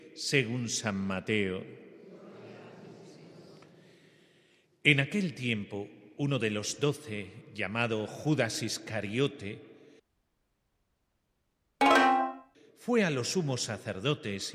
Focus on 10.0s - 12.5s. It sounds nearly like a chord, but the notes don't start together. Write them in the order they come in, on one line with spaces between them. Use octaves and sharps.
C#4 F4 E5 C4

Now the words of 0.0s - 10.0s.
según San Mateo. En aquel tiempo, uno de los doce, llamado Judas Iscariote,